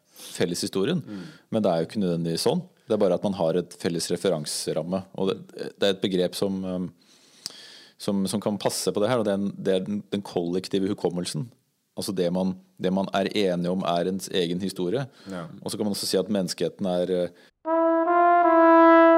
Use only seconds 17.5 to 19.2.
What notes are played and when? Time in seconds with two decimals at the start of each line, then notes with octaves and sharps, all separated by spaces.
17.67 E4
18.06 F4
18.44 E4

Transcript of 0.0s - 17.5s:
felles historien. Men det er jo ikke nødvendigvis sånn. Det er bare at man har et felles referanseramme. Og det, det er et begrep som, eh, som, som kan passe på det her, og det er, en, det er den, den kollektive hukommelsen. Altså det man, det man er enige om er ens egen historie. Ja. Og så kan man også si at menneskeheten er,